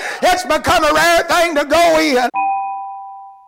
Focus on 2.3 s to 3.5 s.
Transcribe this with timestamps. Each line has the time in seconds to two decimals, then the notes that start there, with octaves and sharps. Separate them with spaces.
2.34 G5 B5 D#7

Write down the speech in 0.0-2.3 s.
It's become a rare thing to go in.